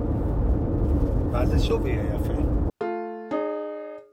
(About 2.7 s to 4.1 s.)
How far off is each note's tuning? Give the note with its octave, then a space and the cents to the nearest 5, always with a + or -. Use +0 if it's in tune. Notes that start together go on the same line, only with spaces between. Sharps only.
A3 +0 F4 +0
D#4 -35 G#4 +0 C#5 +15